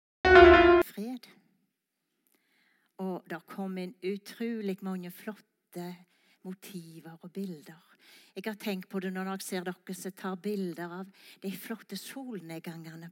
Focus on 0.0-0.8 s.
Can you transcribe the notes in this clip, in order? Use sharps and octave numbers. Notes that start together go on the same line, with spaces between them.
F#4
F4
E4
F4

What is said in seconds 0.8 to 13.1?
fred. Og det kom inn utrolig mange flotte motiver og bilder. Jeg har tenkt på det når jeg ser dere som tar bilder av de flotte solnedgangene